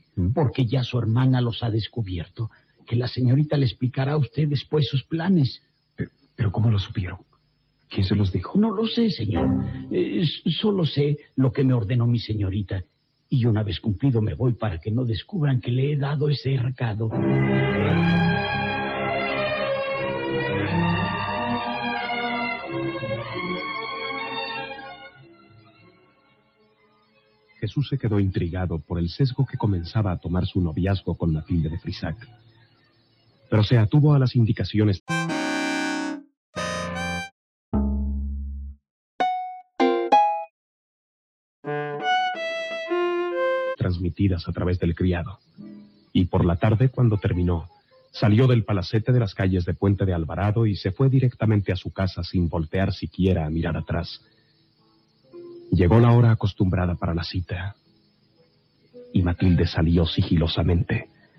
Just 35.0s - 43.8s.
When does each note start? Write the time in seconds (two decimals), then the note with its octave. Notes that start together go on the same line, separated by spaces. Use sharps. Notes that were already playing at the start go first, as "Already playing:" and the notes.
35.09 E3 C5 G5
35.29 F#3 C#4 D#4 G5
36.56 F2 C5 D5 D#5
36.95 G5
37.73 C#2 G#3 A3
39.20 F#5
39.80 C4 F4 A#4
40.12 E5 G#5
41.66 D3
42.03 F#5
42.37 E5
42.88 F4
43.34 C5